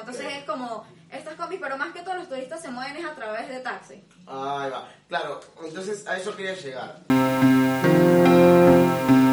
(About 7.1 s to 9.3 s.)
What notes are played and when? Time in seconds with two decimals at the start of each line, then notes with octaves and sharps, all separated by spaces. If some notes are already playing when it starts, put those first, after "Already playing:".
Already playing: C3 C4
7.42 C3
7.84 D#3 F3
8.25 C4
8.67 C3
9.08 C3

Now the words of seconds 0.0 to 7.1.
Entonces es como estas combis, pero más que todos los turistas se mueven es a través de taxi. Ahí va. Claro, entonces a eso quería llegar.